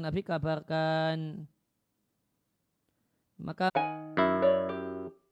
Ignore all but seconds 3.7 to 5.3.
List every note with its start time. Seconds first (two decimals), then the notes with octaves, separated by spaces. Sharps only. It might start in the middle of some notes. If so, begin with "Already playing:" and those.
3.75 D#3 F#5 G#5
4.17 F#2 E4
4.42 C#5 D5
4.69 G4